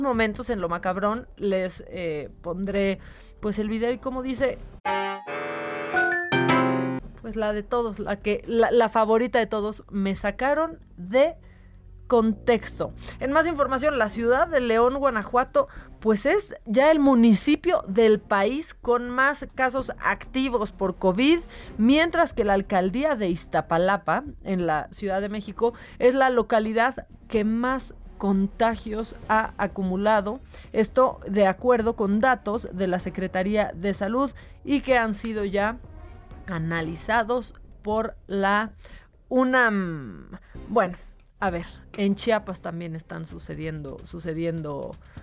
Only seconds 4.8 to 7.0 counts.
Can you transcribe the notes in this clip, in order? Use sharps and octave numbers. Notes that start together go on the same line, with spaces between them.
G3 G#5 A#5
E2 G#2 D3
F4 F#5 F#6
A6
C3 F3 G5
F#3 G#3 C4 E4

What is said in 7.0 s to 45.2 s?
pues la de todos, la que la favorita de todos, me sacaron de contexto. En más información, la ciudad de León, Guanajuato, pues es ya el municipio del país con más casos activos por COVID, mientras que la alcaldía de Iztapalapa, en la Ciudad de México, es la localidad que más contagios ha acumulado. Esto de acuerdo con datos de la Secretaría de Salud y que han sido ya analizados por la UNAM. Bueno, a ver, en Chiapas también están sucediendo, sucediendo